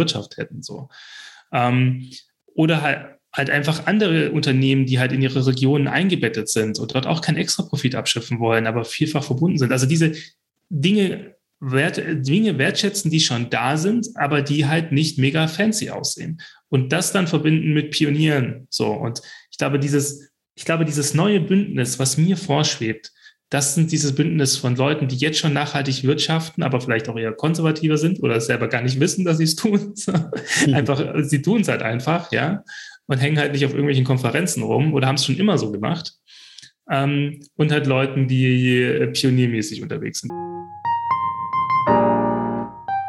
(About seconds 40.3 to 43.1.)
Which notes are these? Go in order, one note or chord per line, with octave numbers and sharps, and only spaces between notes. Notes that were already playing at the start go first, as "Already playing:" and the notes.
Already playing: F3 G#5
A#5
C6
C6
C6
A#1 A#2 G3 D4 G#4 A#5
G5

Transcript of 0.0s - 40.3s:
Wirtschaft hätten, so. Ähm, oder halt, halt einfach andere Unternehmen, die halt in ihre Regionen eingebettet sind und dort auch keinen extra Profit abschöpfen wollen, aber vielfach verbunden sind. Also diese Dinge, wert, Dinge wertschätzen, die schon da sind, aber die halt nicht mega fancy aussehen. Und das dann verbinden mit Pionieren. So. Und ich glaube, dieses, ich glaube, dieses neue Bündnis, was mir vorschwebt, das sind dieses Bündnis von Leuten, die jetzt schon nachhaltig wirtschaften, aber vielleicht auch eher konservativer sind oder selber gar nicht wissen, dass sie es tun. einfach, sie tun es halt einfach, ja, und hängen halt nicht auf irgendwelchen Konferenzen rum oder haben es schon immer so gemacht. Ähm, und halt Leuten, die pioniermäßig unterwegs sind.